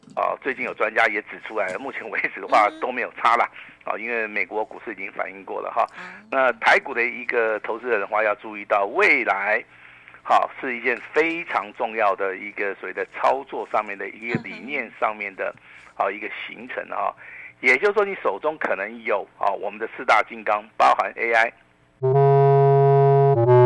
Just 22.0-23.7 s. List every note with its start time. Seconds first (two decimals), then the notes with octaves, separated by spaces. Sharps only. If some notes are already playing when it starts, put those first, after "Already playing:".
22.03 C3
22.13 C#3
23.35 A#2
23.46 B2